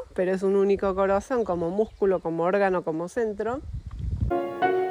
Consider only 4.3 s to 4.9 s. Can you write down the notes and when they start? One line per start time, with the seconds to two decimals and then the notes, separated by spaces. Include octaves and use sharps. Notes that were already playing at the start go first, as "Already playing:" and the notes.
Already playing: C#4 F4 C#5 F5
4.62 F#4 F#5